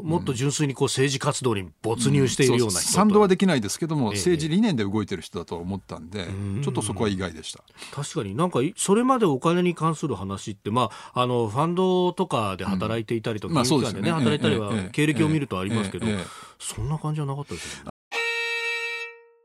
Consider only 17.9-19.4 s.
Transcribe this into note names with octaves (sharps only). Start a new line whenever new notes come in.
A#4 E6